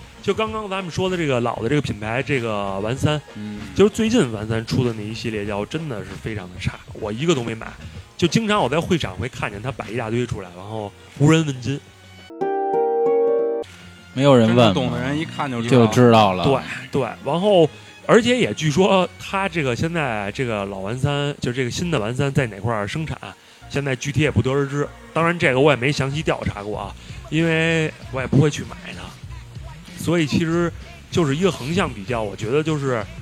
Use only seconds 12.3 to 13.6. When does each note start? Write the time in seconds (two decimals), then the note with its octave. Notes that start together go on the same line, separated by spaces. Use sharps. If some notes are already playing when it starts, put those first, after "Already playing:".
Already playing: A#3 E4
12.41 D4 G4
12.73 A#3 A#4
13.06 C#4 C#5
13.27 D5
13.39 E4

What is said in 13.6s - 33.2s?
没有人问懂的人一看就知就道。知道了，对对，然后而且也据说他这个现在这个老丸三，就是这个新的丸三在哪块儿生产，现在具体也不得而知。当然这个我也没详细调查过啊，因为我也不会去买它。所以其实就是一个横向比较，我觉得就是